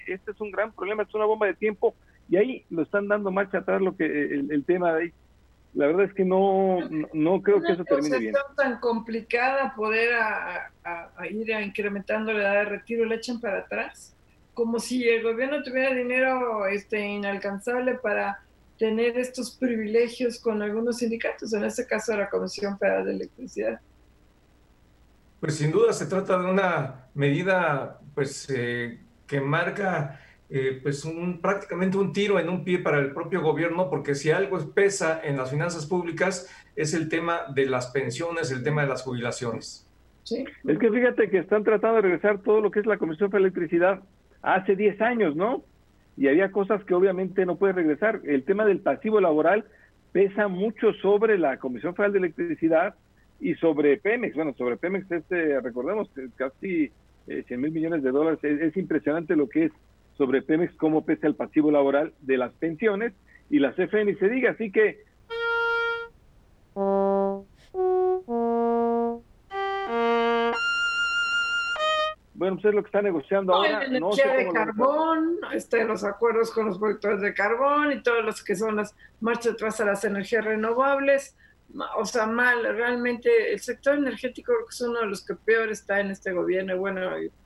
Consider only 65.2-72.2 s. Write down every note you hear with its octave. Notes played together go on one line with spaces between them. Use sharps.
A#4
G3
F#4
A#3
G4
A#3
F6
D#5